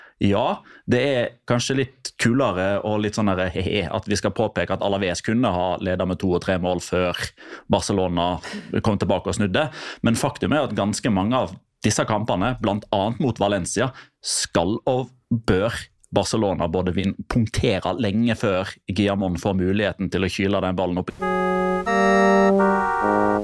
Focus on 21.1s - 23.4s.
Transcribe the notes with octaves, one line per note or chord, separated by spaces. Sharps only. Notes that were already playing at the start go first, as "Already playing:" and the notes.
F#3 G#4
G3 A#3 A#5 E6
F#4 G4 A#4
G#2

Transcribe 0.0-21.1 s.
Ja, det er kanskje litt kulere og litt sånn he-he, at vi skal påpeke at Alaves kunne ha ledet med to og tre mål før Barcelona kom tilbake og snudde, men faktum er at ganske mange av disse kampene, bl.a. mot Valencia, skal og bør Barcelona både vinne, punktere lenge før Guillamon får muligheten til å kyle den ballen opp